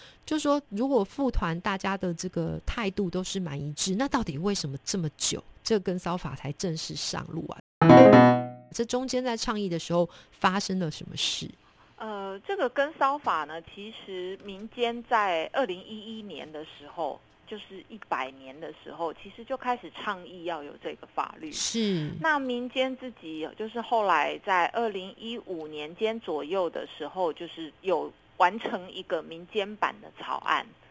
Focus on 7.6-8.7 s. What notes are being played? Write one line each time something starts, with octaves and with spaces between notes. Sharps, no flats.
E3
B2
C4
G#3
B2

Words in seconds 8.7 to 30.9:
这中间在倡议的时候发生了什么事？呃，这个跟骚法呢，其实民间在二零一一年的时候，就是一百年的时候，其实就开始倡议要有这个法律。是。那民间自己就是后来在二零一五年间左右的时候，就是有完成一个民间版的草案。